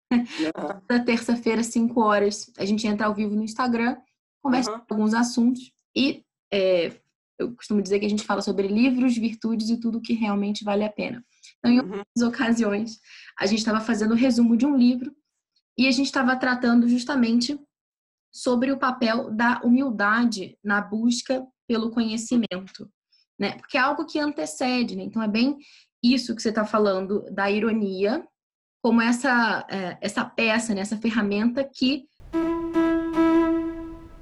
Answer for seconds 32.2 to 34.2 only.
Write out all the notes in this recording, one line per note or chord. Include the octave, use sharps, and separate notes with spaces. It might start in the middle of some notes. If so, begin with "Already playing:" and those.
E4
E4
E4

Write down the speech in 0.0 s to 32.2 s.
Uhum. Da terça-feira, 5 horas, a gente entra ao vivo no Instagram, conversa uhum. alguns assuntos e é, eu costumo dizer que a gente fala sobre livros, virtudes e tudo que realmente vale a pena. Então, em uhum. algumas ocasiões, a gente estava fazendo o resumo de um livro e a gente estava tratando justamente sobre o papel da humildade na busca pelo conhecimento né? Porque é algo que antecede, né? Então é bem isso que você está falando da ironia, como essa é, essa peça, né? essa ferramenta que